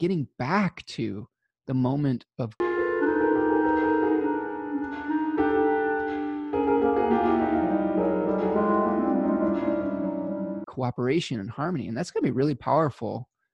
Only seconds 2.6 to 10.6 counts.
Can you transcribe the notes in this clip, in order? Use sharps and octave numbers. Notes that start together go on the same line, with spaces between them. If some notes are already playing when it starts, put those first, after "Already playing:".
Already playing: F4 G#4 A#4
A4 B4
D4
D#4 A4 B4
G#4 A#4
G4 A4
G#4 A#4
A4 B4
G#4 A#4
F#4 G#4
D#4
D4
C#4
D4
D#4
D4 G4 A4
C#4 G#4 A#4
G#4 A#4
A#3 G#4 A#4
F#4 G#4
A#3 F4 G4
E4 F#4
D#4 F4
D#4 F4
F#3
G3 D#4 F4
F#3 G#4 A#4
G3 G4 A4
F#4 G#4
G3
G#3 F4 G4
E4 F#4
A#3 D#4 F4
C4
D4 E4
G3
G#3 C#4 D#4
G3 D4 E4
C#4 D#4
D4 E4
F#3
G3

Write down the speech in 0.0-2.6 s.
getting back to the moment of